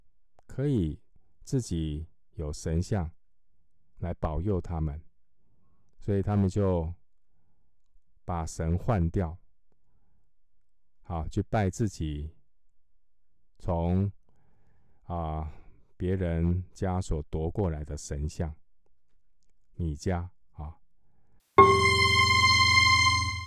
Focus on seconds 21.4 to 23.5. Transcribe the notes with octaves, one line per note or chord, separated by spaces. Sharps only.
F2 A2 A3 G4 C6 C7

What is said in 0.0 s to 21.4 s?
可以自己有神像来保佑他们，所以他们就把神换掉。啊，去拜自己从啊别人家所夺过来的神像，米迦啊，